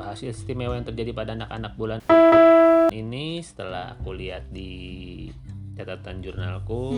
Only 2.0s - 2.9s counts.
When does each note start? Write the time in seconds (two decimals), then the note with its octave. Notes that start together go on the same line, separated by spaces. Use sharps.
2.09 E4
2.32 E4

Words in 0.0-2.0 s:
hasil istimewa yang terjadi pada anak-anak bulan